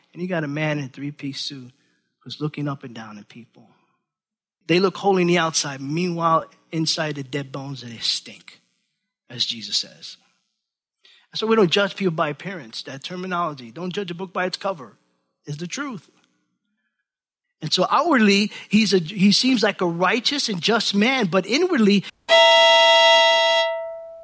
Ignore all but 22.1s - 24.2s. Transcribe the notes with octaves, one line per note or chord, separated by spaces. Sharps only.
E5 A#5